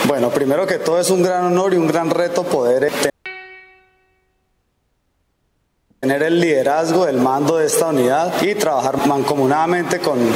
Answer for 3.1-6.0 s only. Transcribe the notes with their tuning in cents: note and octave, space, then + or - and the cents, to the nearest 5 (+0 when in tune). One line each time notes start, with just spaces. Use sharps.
F#4 +25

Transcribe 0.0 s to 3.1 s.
Bueno, primero que todo es un gran honor y un gran reto poder eh,